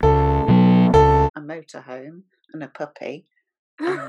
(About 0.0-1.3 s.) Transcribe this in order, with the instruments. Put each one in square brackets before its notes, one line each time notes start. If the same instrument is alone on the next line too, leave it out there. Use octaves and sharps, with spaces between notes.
[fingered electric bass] C#2 [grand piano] A4
[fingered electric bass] B2 F#3
[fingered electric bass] C#2 [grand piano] A4